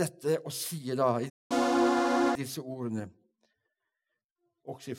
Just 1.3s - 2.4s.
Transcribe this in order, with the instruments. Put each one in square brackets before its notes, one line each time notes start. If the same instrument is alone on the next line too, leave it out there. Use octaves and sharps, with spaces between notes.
[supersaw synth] B3 C#4 F4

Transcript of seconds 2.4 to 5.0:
disse ordene, også i